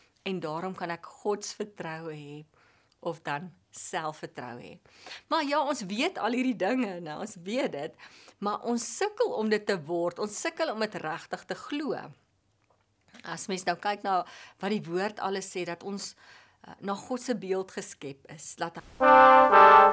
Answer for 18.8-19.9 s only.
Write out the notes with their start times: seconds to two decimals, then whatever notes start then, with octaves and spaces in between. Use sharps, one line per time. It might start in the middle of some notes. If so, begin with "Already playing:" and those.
19.01 C4 D4
19.51 G3 G#3 D4 G4 A4